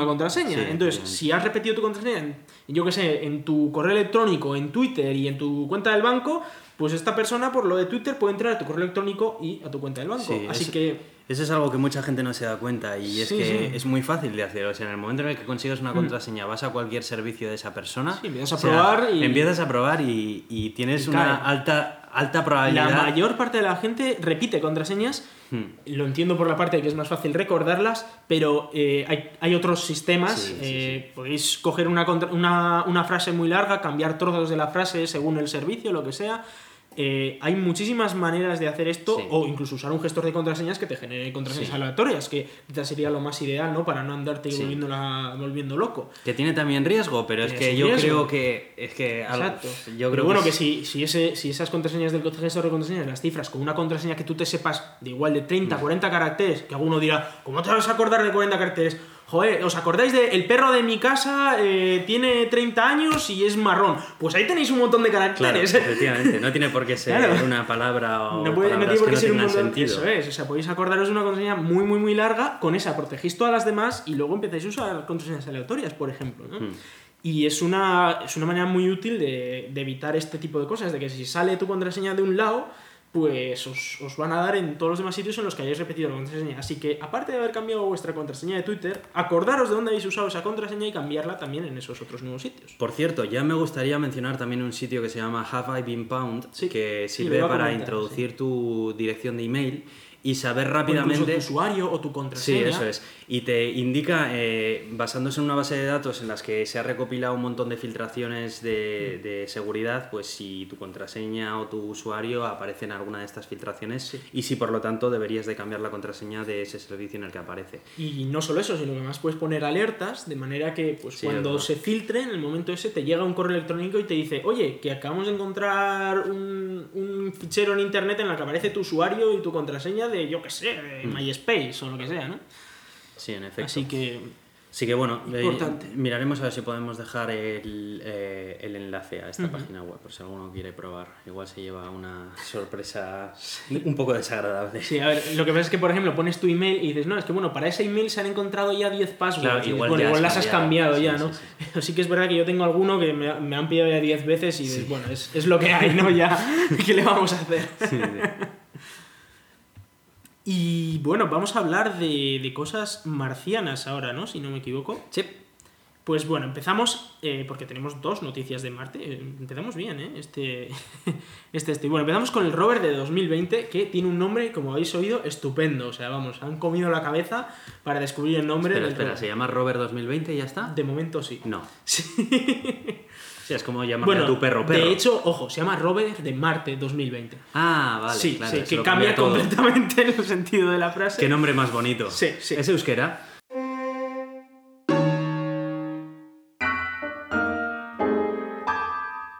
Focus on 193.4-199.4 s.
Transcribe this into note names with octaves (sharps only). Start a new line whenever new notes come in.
C4
D#3 C#5 A5
C#6 E6 F#6 A#6 B6 D7
D4
A#3 D#4 F6
G3 A3 C4 D#4 G#4
A5 B5 D6 D#6 G6 G#6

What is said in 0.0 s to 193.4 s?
contraseña. Sí, Entonces, si has repetido tu contraseña, en, yo que sé, en tu correo electrónico, en Twitter y en tu cuenta del banco, pues esta persona por lo de Twitter puede entrar a tu correo electrónico y a tu cuenta del banco. Sí, Así es- que Eso es algo que mucha gente no se da cuenta y es que sí. Mm. es muy fácil de hacer. O sea, en el momento en el que consigues una contraseña, vas a cualquier servicio de esa persona. Empiezas a o sea, probar y- Empiezas a probar y, y tienes Y una alta, alta probabilidad. La mayor parte de la gente repite contraseñas. Hmm. Lo entiendo por la parte de que es más fácil recordarlas, pero eh, hay, hay otros sistemas. Sí, sí, eh, Podéis coger una, una, una frase muy larga, cambiar trozos de la frase según el servicio, lo que sea. Eh, hay muchísimas maneras de hacer esto, Sí. o incluso usar un gestor de contraseñas que te genere contraseñas Sí. aleatorias, que quizás sería lo más ideal, ¿no? Para no andarte Sí. volviendo, la- volviendo loco. Que tiene también riesgo, pero es que yo riesgo. creo que. Es que Exacto. Yo Pero creo bueno, que, si, si, ese, si esas contraseñas del gestor de contraseñas, las cifras, con una contraseña que tú te sepas de igual de 30, 40 caracteres, que alguno dirá, ¿cómo te vas a acordar de 40 caracteres? Joder, ¿os acordáis de el perro de mi casa eh, tiene 30 años y es marrón? Pues ahí tenéis un montón de Claro, caracteres. efectivamente. No tiene por qué ser Claro. una palabra o No, puede, no tiene por qué ser un montón. sentido. Eso es, o sea, podéis acordaros de una contraseña muy, muy, muy larga, con esa protegéis todas las demás y luego empezáis a usar contraseñas aleatorias, por ejemplo. ¿no? Hmm. Y es una, es una manera muy útil de, de evitar este tipo de cosas, de que si sale tu contraseña de un lado, pues os, os van a dar en todos los demás sitios en los que hayáis repetido la contraseña. Así que, aparte de haber cambiado vuestra contraseña de Twitter, acordaros de dónde habéis usado esa contraseña y cambiarla también en esos otros nuevos sitios. Por cierto, ya me gustaría mencionar también un sitio que se llama Have I Been Pound, Sí, que sirve para introducir tu dirección de email y saber O rápidamente... tu usuario o tu Sí, contraseña. eso es. Y te indica, eh, basándose en una base de datos en las que se ha recopilado un montón de filtraciones de, Mm. de seguridad, pues si tu contraseña o tu usuario aparece en alguna de estas filtraciones y si por lo tanto deberías de cambiar la contraseña de ese servicio en el que aparece. Y no solo eso, sino que además puedes poner alertas de manera que pues, Sí, cuando se filtre, en el momento ese, te llega un correo electrónico y te dice, oye, que acabamos de encontrar un, un fichero en internet en el que aparece tu usuario y tu contraseña de, yo qué sé, de Mm. MySpace o lo que sea, ¿no? Sí, en efecto. Así que Así que bueno, eh, miraremos a ver si podemos dejar el, eh, el enlace a esta Ujú. página web, por si alguno quiere probar. Igual se lleva una sorpresa un poco desagradable. Sí, a ver, lo que pasa es que, por ejemplo, pones tu email y dices, no, es que bueno, para ese email se han encontrado ya 10 passwords. Claro, igual bueno, igual has las has cambiado. cambiado ya, Sí, ¿no? sí, Pero sí que es verdad que yo tengo alguno que me, me han pillado ya 10 veces y dices, bueno, es, es lo que hay, ¿no? Ya, ¿qué le vamos a hacer? Y bueno, vamos a hablar de, de cosas marcianas ahora, ¿no? Si no me equivoco. Sí. Pues bueno, empezamos eh, porque tenemos dos noticias de Marte. Eh, Empezamos bien, ¿eh? Este, este, este. Bueno, empezamos con el rover de 2020 que tiene un nombre, como habéis oído, estupendo. O sea, vamos, han comido la cabeza para descubrir el nombre Espera, del espera, rover. ¿se llama Rover 2020 y ya está? De momento sí. No. Sí. Sí, es como llamarle Bueno, a tu perro perro. de hecho, ojo, se llama rover de Marte 2020. Ah, vale, sí, claro. sí, que cambia completamente el sentido de la frase. Qué nombre más bonito. Sí, sí. ¿Es euskera?